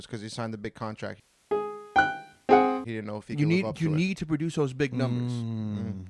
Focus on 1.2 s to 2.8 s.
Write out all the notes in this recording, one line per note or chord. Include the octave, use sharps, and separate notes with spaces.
G#4
G5 F#6
C4 G#4 F#5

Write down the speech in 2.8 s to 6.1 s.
He didn't know if he You could need live up you to it. need to produce those big numbers. Mm.